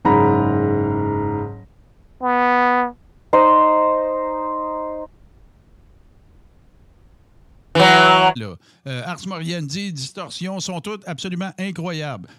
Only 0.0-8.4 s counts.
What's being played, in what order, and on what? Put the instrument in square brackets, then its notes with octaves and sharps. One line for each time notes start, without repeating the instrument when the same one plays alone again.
[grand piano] F#1 G#2 A#5 B5
[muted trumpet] B3
[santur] D#4 C5 D#5
[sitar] E3 F#3